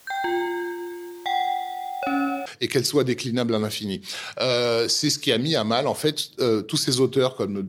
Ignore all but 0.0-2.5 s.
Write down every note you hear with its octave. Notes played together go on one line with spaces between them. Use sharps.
G5 G6
F4
F#5 G5
C#4 C#5